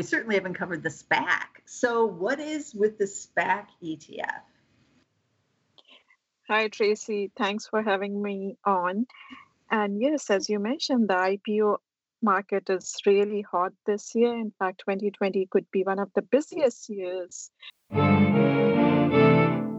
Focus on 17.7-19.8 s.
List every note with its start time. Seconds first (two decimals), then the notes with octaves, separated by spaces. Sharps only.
17.93 G2 D3 F3 G#3 A4
18.32 C#3 E3 G#3 C#4 A#4
18.72 F#2 D3 F3 A#3 D4
19.12 C3 E3 A3 D4 A4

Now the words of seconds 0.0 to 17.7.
certainly haven't covered the SPAC. So, what is with the SPAC ETF? Hi, Tracey. Thanks for having me on. And yes, as you mentioned, the IPO market is really hot this year. In fact, 2020 could be one of the busiest years